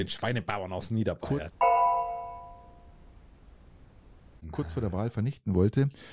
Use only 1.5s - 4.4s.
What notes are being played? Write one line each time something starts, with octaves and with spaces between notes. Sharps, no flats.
A#4 C5 F5 G5 B5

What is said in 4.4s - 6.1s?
Kurz, kurz vor der Wahl vernichten wollte.